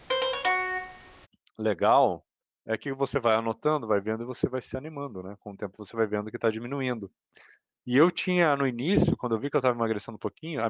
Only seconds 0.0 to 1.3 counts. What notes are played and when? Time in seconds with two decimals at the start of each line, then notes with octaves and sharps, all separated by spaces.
0.10 C5
0.22 C5
0.33 C#5
0.45 F#4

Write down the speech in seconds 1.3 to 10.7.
legal é que você vai anotando, vai vendo e você vai se animando, né? Com o tempo você vai vendo que está diminuindo. E eu tinha, no início, quando eu vi que eu estava emagrecendo um pouquinho, a